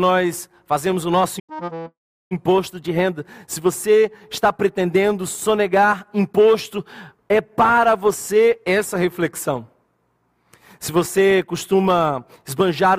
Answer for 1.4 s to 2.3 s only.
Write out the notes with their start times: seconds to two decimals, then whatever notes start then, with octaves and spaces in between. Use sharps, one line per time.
1.50 D#4
1.60 F3
1.71 E3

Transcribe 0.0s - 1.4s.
nós fazemos o nosso